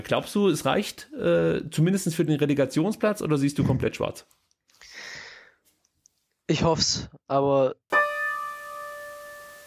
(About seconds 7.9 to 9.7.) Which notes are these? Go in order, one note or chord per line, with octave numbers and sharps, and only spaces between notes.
D5 D#6